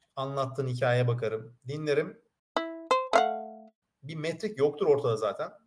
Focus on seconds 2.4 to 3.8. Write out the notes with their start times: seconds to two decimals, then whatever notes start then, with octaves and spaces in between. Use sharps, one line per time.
2.57 E4
2.91 C5
3.13 A3 F5 F#5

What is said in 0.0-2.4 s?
anlattığın hikayeye bakarım, dinlerim.